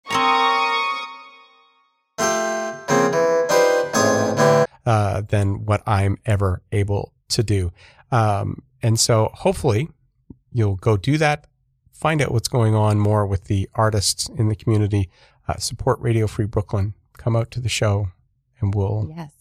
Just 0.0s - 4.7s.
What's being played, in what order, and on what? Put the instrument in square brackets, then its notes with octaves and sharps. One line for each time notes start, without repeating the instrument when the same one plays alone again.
[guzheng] C4 C#5 A#5 [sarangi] A#4 [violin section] C#6 D#6
[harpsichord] A3 F4 G4 A4 G5
C#3 F3 A#3 C4
E3
D4 D#4 F4 G4 B4 C5
A1 G#2 C3 C#5 C#6 D#6
A2 D3 E3 D4 G4